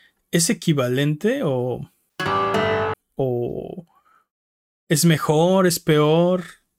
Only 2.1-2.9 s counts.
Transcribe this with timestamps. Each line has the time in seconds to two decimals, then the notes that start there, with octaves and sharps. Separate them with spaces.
2.20 F#3
2.26 A1 G3
2.54 G2 D3 A3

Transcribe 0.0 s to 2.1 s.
es equivalente o,